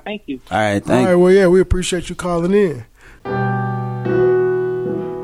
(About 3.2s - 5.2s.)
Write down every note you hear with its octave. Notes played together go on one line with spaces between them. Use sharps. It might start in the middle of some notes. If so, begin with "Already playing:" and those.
B2 G3 B3 G4
E3 B3 F#4
E3 B3